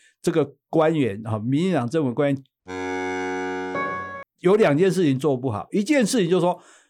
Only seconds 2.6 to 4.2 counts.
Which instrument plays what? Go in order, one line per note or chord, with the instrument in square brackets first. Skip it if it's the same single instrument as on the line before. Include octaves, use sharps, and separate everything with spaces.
[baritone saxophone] F#2
[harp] C#5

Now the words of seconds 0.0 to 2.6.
这个官员啊，民进党政府官员